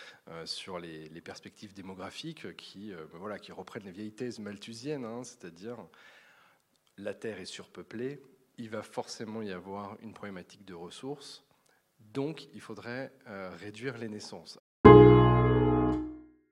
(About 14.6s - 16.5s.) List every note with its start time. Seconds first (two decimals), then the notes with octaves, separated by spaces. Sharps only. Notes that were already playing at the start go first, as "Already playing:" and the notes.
14.85 B1 F4 G#4 C6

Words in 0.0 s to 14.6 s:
euh, sur les, perspectives démographiques qui, euh, ben voilà, qui reprennent les vieilles thèses malthusiennes, hein, c'est-à-dire la Terre est surpeuplée, il va forcément y avoir une problématique de ressources, donc il faudrait euh, réduire les naissances.